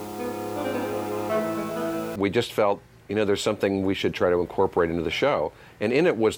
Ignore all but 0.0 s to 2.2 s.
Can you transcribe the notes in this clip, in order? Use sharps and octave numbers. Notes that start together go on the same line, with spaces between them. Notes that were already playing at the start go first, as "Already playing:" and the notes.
Already playing: G#2 F3
B3
D4
C4
B3
C4
A2 E3 A3
G#3
B3
A3